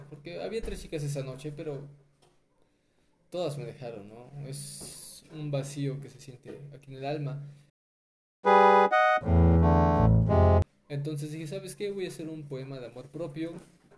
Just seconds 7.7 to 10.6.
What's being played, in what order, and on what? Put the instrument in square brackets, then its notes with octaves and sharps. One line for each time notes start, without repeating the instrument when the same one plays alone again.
[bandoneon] G3 G#4 B4
D#5 F#5
[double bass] E2 [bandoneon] A2
[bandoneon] D3 A3
[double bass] A1
[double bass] F2 [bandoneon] C3 G#3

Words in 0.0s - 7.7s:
Porque había tres chicas esa noche, pero todas me dejaron, ¿no? Es un vacío que se siente aquí en el alma.